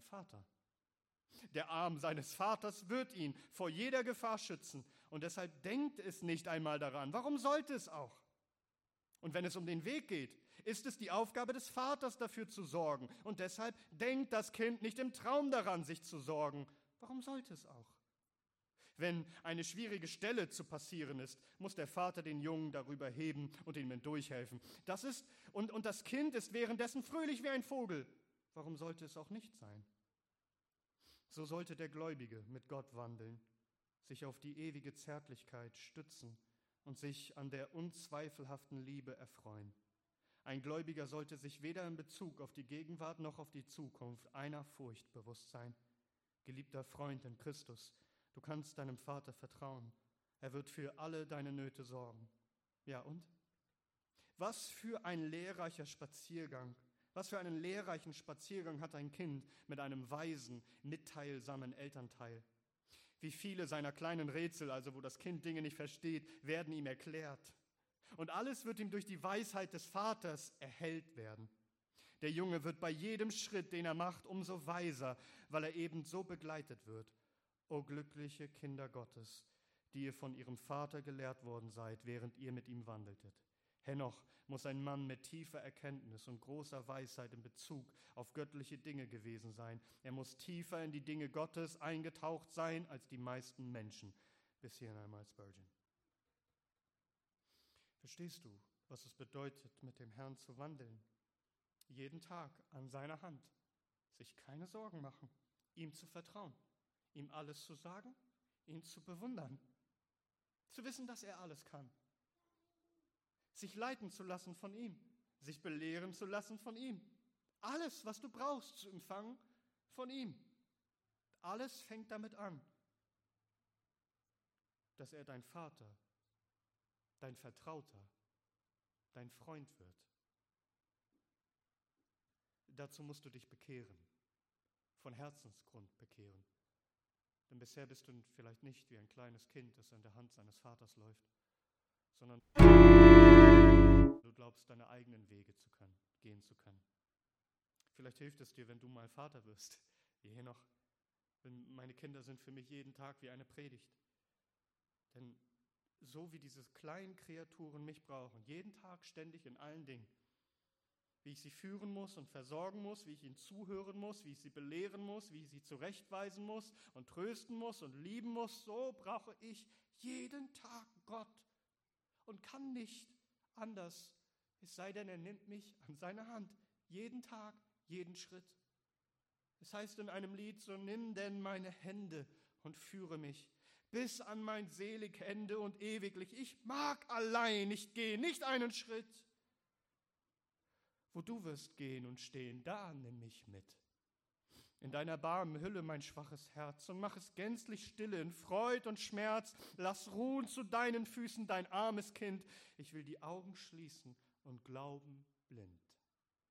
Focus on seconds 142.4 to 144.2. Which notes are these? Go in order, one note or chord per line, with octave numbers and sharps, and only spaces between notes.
G1 C#3 F3 D4 E4 F4